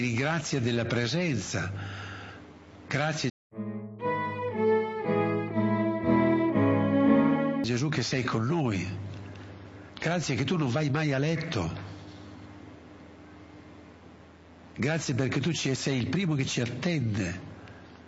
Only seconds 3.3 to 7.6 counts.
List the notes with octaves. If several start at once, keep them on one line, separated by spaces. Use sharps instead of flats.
A2 G#3
G#2 D#3 A3 B4
G#2 F#3 A3 A4
A2 E3 G#3 G#4
A2 G#3 E4
E2 B2 G#3 E4
G#2 E3 G#3 C#4
D#2 D#3 A3